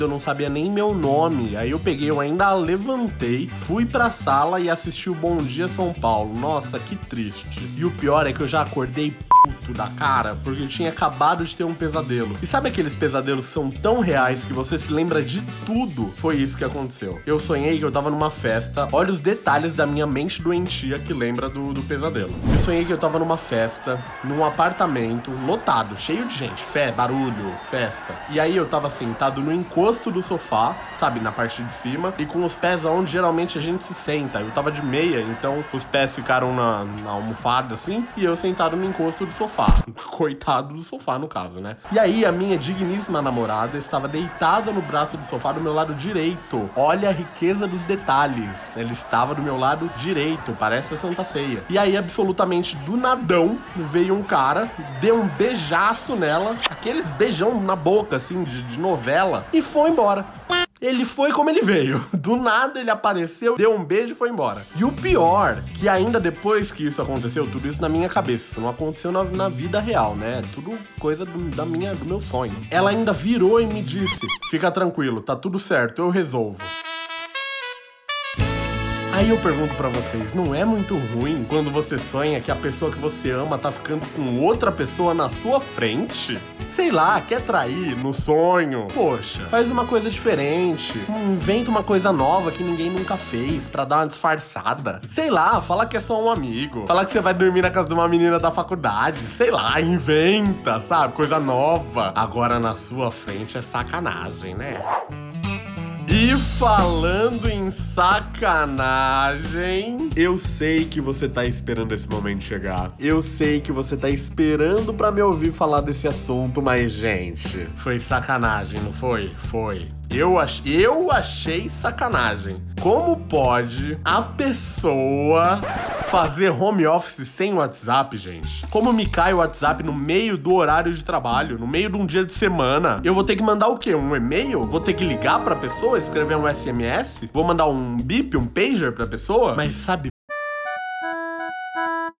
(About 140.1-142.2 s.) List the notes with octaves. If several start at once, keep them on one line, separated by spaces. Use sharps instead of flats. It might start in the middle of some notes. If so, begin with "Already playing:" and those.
D5
F#5
E4
F#5
E4